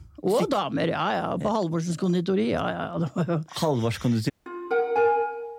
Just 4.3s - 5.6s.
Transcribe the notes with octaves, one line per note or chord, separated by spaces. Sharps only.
F4
A#4 F#5
A#4 G#5